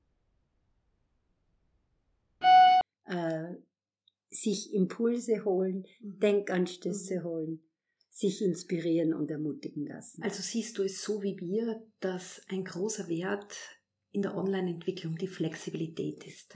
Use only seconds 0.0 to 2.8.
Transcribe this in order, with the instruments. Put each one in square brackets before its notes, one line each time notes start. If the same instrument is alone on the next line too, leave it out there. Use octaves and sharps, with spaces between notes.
[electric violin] F#5